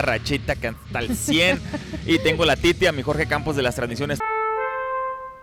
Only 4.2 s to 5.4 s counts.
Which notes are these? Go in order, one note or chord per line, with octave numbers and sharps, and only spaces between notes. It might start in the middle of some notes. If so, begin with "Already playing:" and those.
Already playing: A4
C5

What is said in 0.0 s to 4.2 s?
rachita que hasta el 100. y tengo la Titi, a mi Jorge Campos de las Tradiciones.